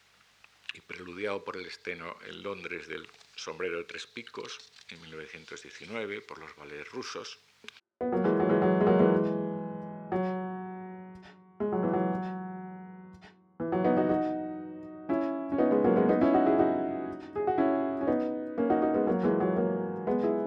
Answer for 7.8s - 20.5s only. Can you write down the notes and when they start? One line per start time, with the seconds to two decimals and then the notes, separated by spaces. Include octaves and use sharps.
8.01 B3
8.12 F#3 A#3
8.24 E3 G#3
8.40 F#3
8.49 E3 G#3
8.62 F#3
8.81 G#3
8.87 F#3 A#3
8.99 E3 G#3
10.12 F#3
11.60 G#3
11.72 F#3
11.83 E3
11.93 F#3
13.60 E3
13.72 F#3
13.85 B3 D#4
13.97 D#4 F#4
14.09 D#4 F#4
15.09 C#4 E4
15.52 C#4
15.58 B3 D#4
15.71 G#3 B3
15.84 F#3 A#3
15.96 G#3 B3
16.09 B3 D#4
16.21 C#4 E4
16.33 D#4 F#4
16.46 E4 G#4
16.59 D#4 F#4
17.36 G#4
17.47 F#4
17.58 C#4 E4
18.01 C#4
18.07 B3 D#4
18.58 A#3 C#4
18.70 D#4 F#4
18.82 D#4 F#4
18.94 G#3 B3
19.07 F#3 A#3
19.23 E3 G#3
19.40 F#3
19.57 F#3 A#3
20.07 G#3 B3
20.23 E4 G#4